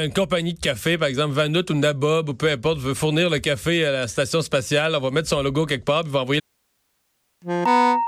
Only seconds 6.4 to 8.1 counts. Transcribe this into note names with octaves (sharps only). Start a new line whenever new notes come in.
F3
B3 A#5